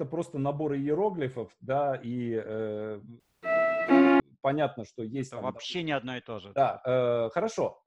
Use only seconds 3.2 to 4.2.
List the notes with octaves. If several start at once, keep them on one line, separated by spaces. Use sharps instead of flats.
E5
C#4 F4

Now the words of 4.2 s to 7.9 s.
понятно, что есть... Там, вообще да, не одно и то же. Да, э, хорошо.